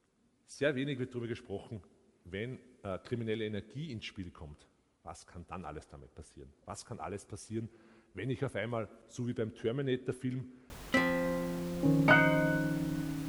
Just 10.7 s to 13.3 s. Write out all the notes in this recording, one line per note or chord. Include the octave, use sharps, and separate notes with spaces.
F3 C4 B6
D#3 C#4
D#4 C5 F#6 C#7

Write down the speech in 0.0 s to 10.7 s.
Sehr wenig wird darüber gesprochen, wenn äh, kriminelle Energie ins Spiel kommt. Was kann dann alles damit passieren? Was kann alles passieren, wenn ich auf einmal, so wie beim Terminator-Film,